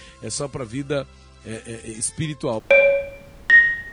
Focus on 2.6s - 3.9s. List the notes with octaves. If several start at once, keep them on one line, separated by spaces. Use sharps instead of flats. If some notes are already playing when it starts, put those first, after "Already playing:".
C#5 D7
A#6